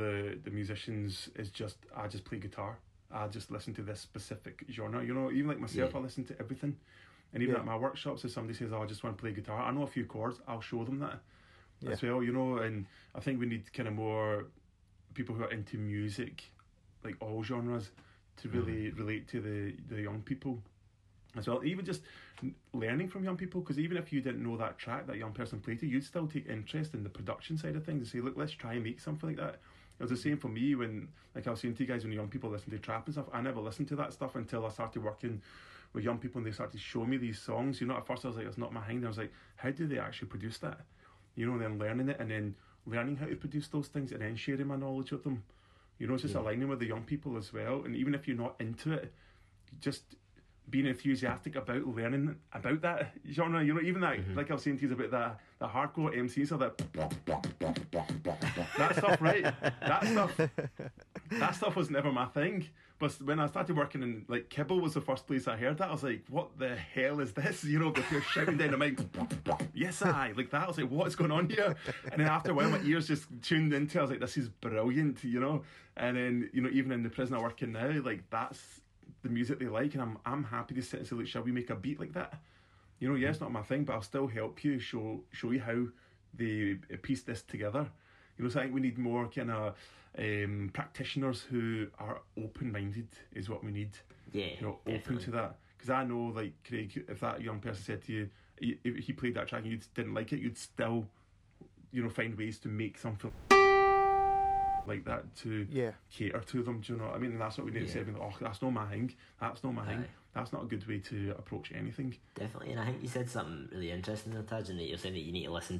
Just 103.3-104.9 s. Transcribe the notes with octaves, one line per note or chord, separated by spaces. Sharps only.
G4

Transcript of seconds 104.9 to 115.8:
like that to Yeah. cater to them. Do you know what I mean? And that's what we need to Yeah. say. being like, Oh, that's not my thing. That's not my thing. That's not a good way to approach anything. Definitely, and I think you said something really interesting there, Taj, in that you're saying that you need to listen